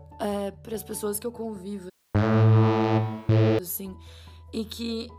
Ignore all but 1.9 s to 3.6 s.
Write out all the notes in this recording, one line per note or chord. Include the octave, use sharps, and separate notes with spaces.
G#2
A2
A2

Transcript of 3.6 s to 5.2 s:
assim e que